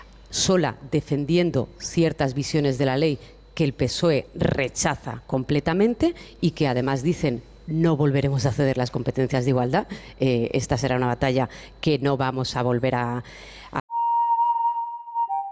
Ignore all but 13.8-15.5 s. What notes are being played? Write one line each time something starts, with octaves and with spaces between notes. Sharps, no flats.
A#5
A#5
G5